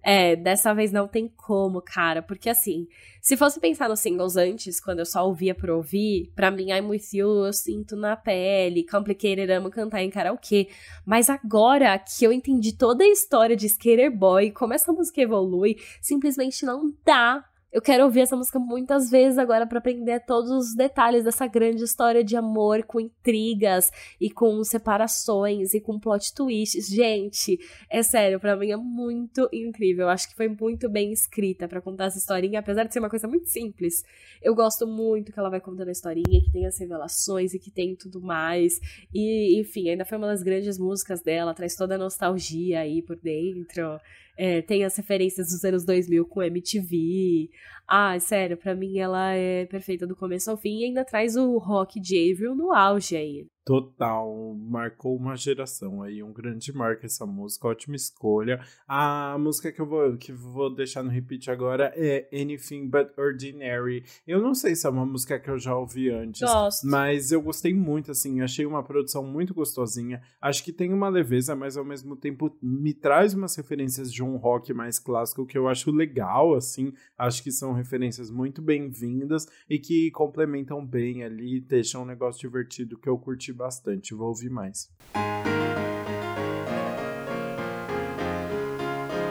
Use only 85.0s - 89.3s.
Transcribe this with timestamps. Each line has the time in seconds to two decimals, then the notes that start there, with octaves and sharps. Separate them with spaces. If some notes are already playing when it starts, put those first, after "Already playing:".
85.15 G#2 G#3 G#5
85.45 G#2 D#3 A#3 A#4
85.60 F4
85.76 G#2 G#3 D#4
86.06 G#2 G#3 D#4
86.22 F4
86.36 G#2 D#3 G#3 C#5
86.67 A#2 F3 A#3 D#5
86.77 C#5
86.86 D#5
86.97 C#3 A#3 D#5
87.27 C#3 F3 A#3 C#5
87.58 A#2 F3 A#3
87.88 F2 C#3 F3 A#3 G#4
88.18 F2 F3 G#3 D#4
88.49 C#3 G#3
88.79 C#3 G#3 F4
89.09 C#3 F3 G#3 D#4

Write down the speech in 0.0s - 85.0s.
É, dessa vez não tem como, cara. Porque assim, se fosse pensar nos singles antes, quando eu só ouvia por ouvir, pra mim, I'm With You, eu sinto na pele, Complicated, amo cantar em karaokê. Mas agora que eu entendi toda a história de Skater Boy, como essa música evolui, simplesmente não dá eu quero ouvir essa música muitas vezes agora para aprender todos os detalhes dessa grande história de amor com intrigas e com separações e com plot twists. Gente, é sério, para mim é muito incrível. Eu acho que foi muito bem escrita para contar essa historinha, apesar de ser uma coisa muito simples. Eu gosto muito que ela vai contando a historinha, que tem as revelações e que tem tudo mais. E, enfim, ainda foi uma das grandes músicas dela, traz toda a nostalgia aí por dentro. É, tem as referências dos anos 2000 com MTV. Ah, sério, para mim ela é perfeita do começo ao fim e ainda traz o rock de Avril no auge aí. Total, marcou uma geração aí, um grande marco essa música, ótima escolha. A música que eu vou, que vou deixar no repeat agora é Anything But Ordinary. Eu não sei se é uma música que eu já ouvi antes, Gosto. mas eu gostei muito, assim, achei uma produção muito gostosinha. Acho que tem uma leveza, mas ao mesmo tempo me traz umas referências de um rock mais clássico que eu acho legal, assim. Acho que são referências muito bem-vindas e que complementam bem ali, deixam um negócio divertido que eu curti bastante, vou ouvir mais.